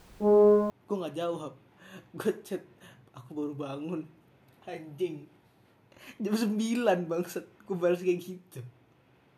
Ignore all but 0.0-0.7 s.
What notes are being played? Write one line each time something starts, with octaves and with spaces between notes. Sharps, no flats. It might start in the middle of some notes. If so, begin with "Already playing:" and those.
G#3